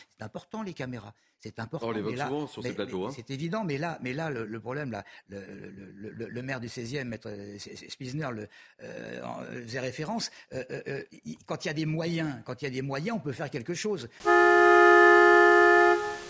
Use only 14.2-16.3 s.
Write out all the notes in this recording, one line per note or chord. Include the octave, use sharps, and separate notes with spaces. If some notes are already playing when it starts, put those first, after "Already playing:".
F4 G#4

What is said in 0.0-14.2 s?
C'est important les caméras. C'est important. On les souvent sur ces plateaux. Hein. C'est évident, mais là, mais là, le, problème, là, le, le, le, maire du 16e, maître Spizner, le, euh, faisait référence. Euh, euh, quand il y a des moyens, quand il y a des moyens, on peut faire quelque chose.